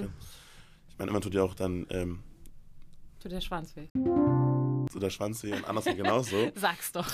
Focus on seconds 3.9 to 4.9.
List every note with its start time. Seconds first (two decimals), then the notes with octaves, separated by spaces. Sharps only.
3.95 C4
4.06 F4
4.16 D4
4.27 C3